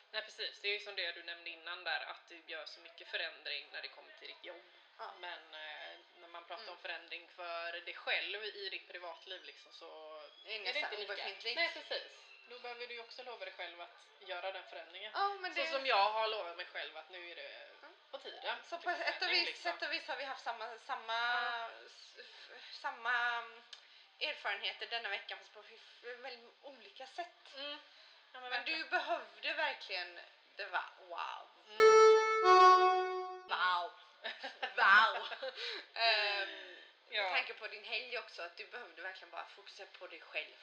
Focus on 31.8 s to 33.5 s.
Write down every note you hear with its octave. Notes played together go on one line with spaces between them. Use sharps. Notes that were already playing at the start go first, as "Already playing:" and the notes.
Already playing: A4
F#4
F#4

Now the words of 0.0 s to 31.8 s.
nej precis. Det är ju som det du nämnde innan där, att du gör så mycket förändring när det kommer till ditt jobb. Ja. Men eh, man pratar om Mm. förändring för dig själv i ditt privatliv liksom så är är det inte lika. obefintligt. Nej precis. Då behöver du ju också lova dig själv att göra den förändringen. Ja, men det... Så som jag har lovat mig själv att nu är det Mm. på tiden. Så på ett och vis, liksom. sätt och vis har vi haft samma, samma, f- samma mm, erfarenheter denna veckan fast på väldigt olika sätt. Mm. Ja, men Men du behövde verkligen det var wow, Mm.